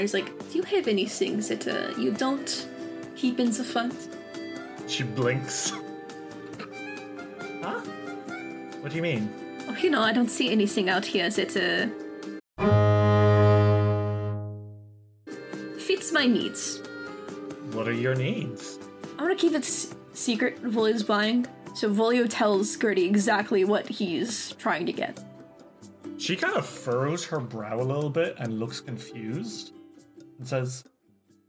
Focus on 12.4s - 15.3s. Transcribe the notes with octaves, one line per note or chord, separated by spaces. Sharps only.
G#2 G#3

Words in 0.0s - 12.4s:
He's like, "Do you have any things that uh, you don't keep in the front?" She blinks. huh? What do you mean? Oh, you know, I don't see anything out here that uh